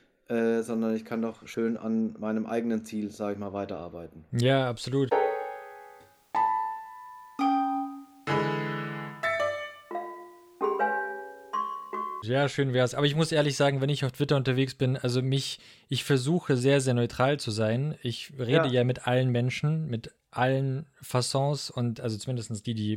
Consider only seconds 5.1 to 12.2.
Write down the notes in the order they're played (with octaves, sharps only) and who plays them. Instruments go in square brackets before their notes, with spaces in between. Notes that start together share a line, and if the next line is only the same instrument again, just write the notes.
[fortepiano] G#4 A4 B4 C#5 G5 A#5
[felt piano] A5 B5
[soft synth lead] C#4 [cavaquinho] G5 D#6
[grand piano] D3 E3 G#3 B5
E5 A6 C#7
D5
[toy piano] F4 F5
C#4 G4 G#4 B5
B4 C#5 F5 G#5
C6 C#6
F#4 C#6